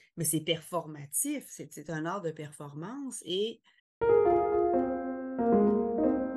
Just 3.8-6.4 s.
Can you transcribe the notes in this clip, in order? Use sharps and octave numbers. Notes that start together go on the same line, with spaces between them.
A#4
G#4
F4
G#4
F4
C4
A#3
G#3
A#3
D#4
C4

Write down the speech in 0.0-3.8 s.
Mais c'est performatif, c'est un art de performance et